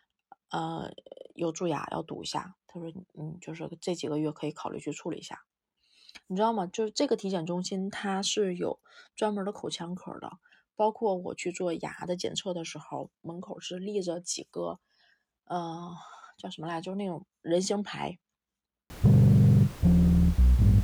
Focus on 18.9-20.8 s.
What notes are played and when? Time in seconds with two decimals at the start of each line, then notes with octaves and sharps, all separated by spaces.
19.03 G#2 B2 D3 G3
19.83 D#1 F3
20.38 B1
20.59 A1 G2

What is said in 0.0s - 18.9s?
呃，有蛀牙要堵一下。他说嗯，就是这几个月可以考虑去处理一下。你知道吗？就是这个体检中心它是有专门的口腔科的。包括我去做牙的检测的时候，门口是立着几个，呃，叫什么来？就是那种人形牌，